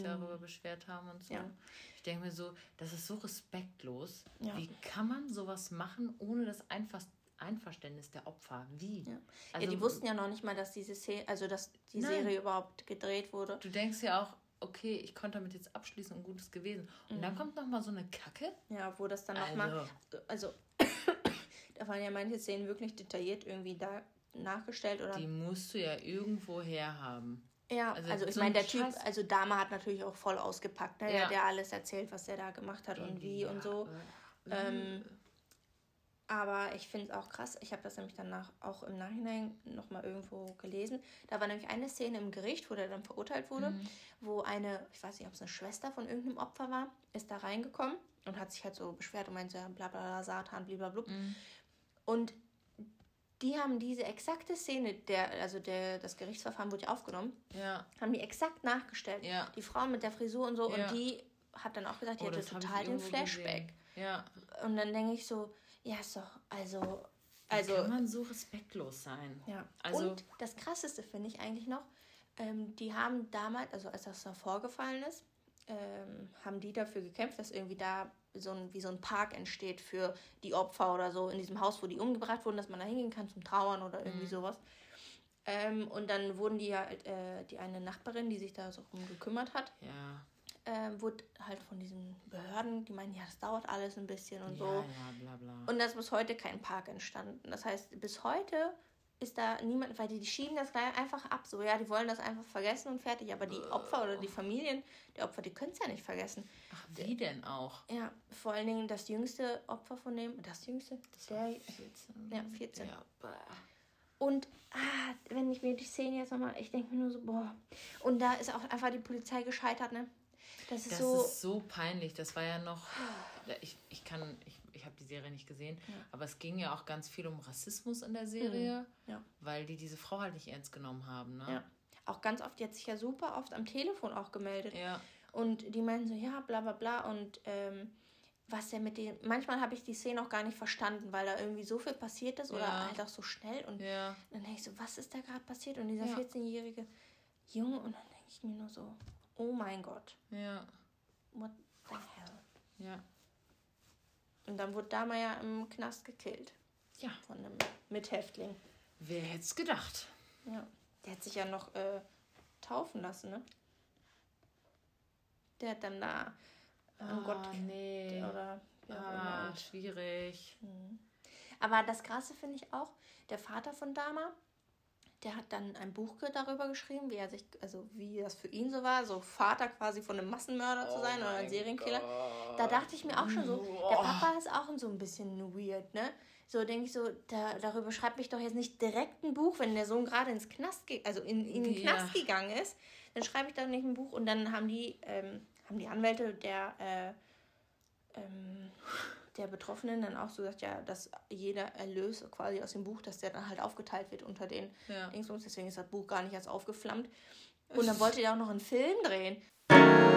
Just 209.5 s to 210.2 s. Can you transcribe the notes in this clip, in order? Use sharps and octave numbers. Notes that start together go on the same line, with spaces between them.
D#3 F#3 A3 A#3 C#4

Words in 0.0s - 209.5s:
darüber beschwert haben und so. Ja. Ich denke mir so, das ist so respektlos. Ja. Wie kann man sowas machen, ohne das einfach Einverständnis der Opfer. Wie? Ja. Also, ja, die wussten ja noch nicht mal, dass diese Serie, also dass die nein. Serie überhaupt gedreht wurde. Du denkst ja auch, okay, ich konnte damit jetzt abschließen und Gutes gewesen. Und mhm. dann kommt noch mal so eine Kacke. Ja, wo das dann also. noch mal, also da waren ja manche Szenen wirklich detailliert irgendwie da nachgestellt oder. Die musst du ja irgendwo herhaben. Ja, also, also ich meine, der Typ, also Dame hat natürlich auch voll ausgepackt, ne? Ja. Der hat ja alles erzählt, was der da gemacht hat und wie ja, und so. Ähm, aber ich finde es auch krass. Ich habe das nämlich danach auch im Nachhinein nochmal irgendwo gelesen. Da war nämlich eine Szene im Gericht, wo der dann verurteilt wurde, mhm. wo eine, ich weiß nicht, ob es eine Schwester von irgendeinem Opfer war, ist da reingekommen und hat sich halt so beschwert und meinte, bla bla bla, Satan, blablabla. Mhm. Und die haben diese exakte Szene, der, also der, das Gerichtsverfahren wurde ja aufgenommen, ja. haben die exakt nachgestellt. Ja. Die Frau mit der Frisur und so. Ja. Und die hat dann auch gesagt, die oh, hatte total den Flashback. Ja. Und dann denke ich so, ja, ist doch, also. also kann man so respektlos sein? Ja. Also, Und das Krasseste finde ich eigentlich noch, ähm, die haben damals, also als das da vorgefallen ist, ähm, haben die dafür gekämpft, dass irgendwie da so ein, wie so ein Park entsteht für die Opfer oder so in diesem Haus, wo die umgebracht wurden, dass man da hingehen kann zum Trauern oder irgendwie mhm. sowas. Ähm, und dann wurden die halt, äh, die eine Nachbarin, die sich da so rum gekümmert hat, ja äh, wurde halt von diesen Behörden, die meinen, ja, das dauert alles ein bisschen und ja, so. Ja, bla, bla. Und da ist bis heute kein Park entstanden. Das heißt, bis heute ist da niemand, weil die, die schieben das gleich einfach ab. So, ja, die wollen das einfach vergessen und fertig. Aber die Opfer oder die Familien der Opfer, die können es ja nicht vergessen. Ach, wie denn auch? Ja, vor allen Dingen das jüngste Opfer von dem, das jüngste? Das der, 14. Ja, 14. Ja, und ah, wenn ich mir die Szene jetzt nochmal, ich denke mir nur so, boah. Und da ist auch einfach die Polizei gescheitert, ne? Das ist, das so, ist so peinlich. Das war ja noch. Ich, ich kann, ich, ich habe die Serie nicht gesehen, ja. aber es ging ja auch ganz viel um Rassismus in der Serie, mhm. ja. weil die diese Frau halt nicht ernst genommen haben. Ne? Ja. Auch ganz oft, die hat sich ja super oft am Telefon auch gemeldet. Ja. Und die meinen so, ja, bla bla bla. Und ähm, was der mit den. Manchmal habe ich die Szene auch gar nicht verstanden, weil da irgendwie so viel passiert ist oder ja. halt auch so schnell. Und ja. dann denke ich so, was ist da gerade passiert? Und dieser ja. 14-jährige Junge, und dann denke ich mir nur so, oh mein Gott. Ja. What the hell? Ja. Und dann wurde Dama ja im Knast gekillt. Ja. Von einem Mithäftling. Wer hätte es gedacht? Ja. Der hat sich ja noch äh, taufen lassen, ne? Der hat dann da an oh, Gott nee. oder ja, ah, schwierig. Mhm. Aber das Krasse finde ich auch, der Vater von Dama, der hat dann ein Buch darüber geschrieben, wie er sich, also wie das für ihn so war, so Vater quasi von einem Massenmörder oh zu sein oder ein Serienkiller. Gott. Da dachte ich mir auch schon so, der Papa ist auch so ein bisschen weird, ne? So denke ich so, da, darüber schreibt mich doch jetzt nicht direkt ein Buch, wenn der Sohn gerade ins Knast, also in, in den ja. Knast gegangen ist, dann schreibe ich da nicht ein Buch und dann haben die ähm, haben die Anwälte der, äh, ähm, der Betroffenen dann auch so gesagt, ja, dass jeder Erlös quasi aus dem Buch, dass der dann halt aufgeteilt wird unter den ja. Dingsbums. Deswegen ist das Buch gar nicht erst aufgeflammt. Und dann wollte er auch noch einen Film drehen.